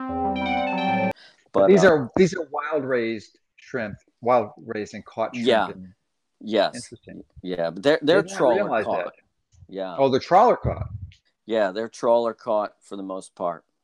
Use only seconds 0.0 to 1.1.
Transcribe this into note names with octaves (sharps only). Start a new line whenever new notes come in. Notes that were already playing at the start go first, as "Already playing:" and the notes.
Already playing: C4
E2
G3
G5
G3 F#5
C4 F#5
A5
F#3
G5
A2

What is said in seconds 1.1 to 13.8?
But these uh, are these are wild raised shrimp, wild raising and caught shrimp. Yeah. and- yes, interesting. yeah, but they're they're trawler caught. that. Yeah, Oh, the trawler caught. yeah, they're trawler caught for the most part,